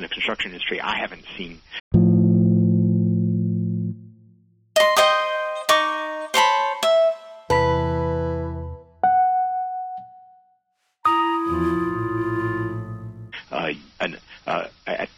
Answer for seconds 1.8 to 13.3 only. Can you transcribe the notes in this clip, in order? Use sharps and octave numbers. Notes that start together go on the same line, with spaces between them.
A2 F3
D#5 C6
C5 D#5 G5 D#6
D#4 D#5 C#6 D6
C5 C#5 A5 B5
E5
E2 C3 E3 B4 A5 B5 B6
F#5
E4 A#5 D#6
E2 F3 F4
A#1 A2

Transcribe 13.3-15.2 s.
uh, an, uh, at,